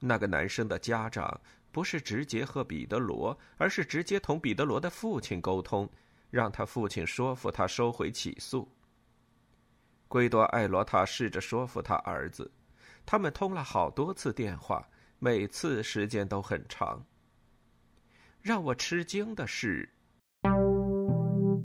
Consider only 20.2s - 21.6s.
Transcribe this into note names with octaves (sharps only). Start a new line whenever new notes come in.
B1 G3
B2 E3 B3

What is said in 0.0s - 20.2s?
那个男生的家长不是直接和彼得罗，而是直接同彼得罗的父亲沟通，让他父亲说服他收回起诉。圭多·艾罗塔试着说服他儿子，他们通了好多次电话。每次时间都很长。让我吃惊的是，